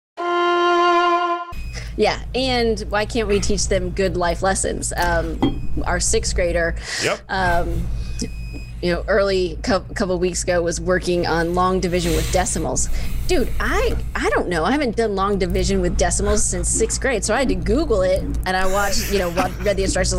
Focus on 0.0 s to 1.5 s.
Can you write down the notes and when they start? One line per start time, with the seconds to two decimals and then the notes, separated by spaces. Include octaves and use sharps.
0.23 F4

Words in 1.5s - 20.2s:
Yeah, and why can't we teach them good life lessons? Um, our sixth grader, Yep. um, you know, early cou- couple weeks ago was working on long division with decimals. Dude, I I don't know. I haven't done long division with decimals since sixth grade, so I had to Google it, and I watched, you know, read the instructions.